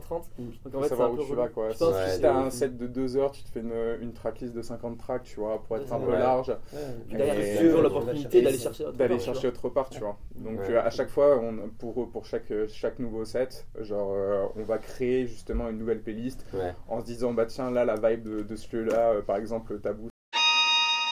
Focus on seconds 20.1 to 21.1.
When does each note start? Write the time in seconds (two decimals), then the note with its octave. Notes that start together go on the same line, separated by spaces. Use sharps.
20.33 A#5 D#6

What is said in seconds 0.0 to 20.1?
2h30. Mm. Donc en fait, c'est savoir un où peu tu vas quoi. Je pense Ouais, que si c'est- t'as un set de 2 heures, tu te fais une, une tracklist de 50 tracks, tu vois, pour être un peu Ouais. large, Ouais, derrière, Et- c'est toujours et- l'opportunité d'aller chercher autre d'aller chercher autre part, tu vois. Donc Ouais. euh, à chaque fois, on, pour, pour chaque, chaque nouveau set, genre euh, on va créer justement une nouvelle playlist Ouais. en se disant bah tiens là la vibe de, ce lieu-là, euh, par exemple Tabou,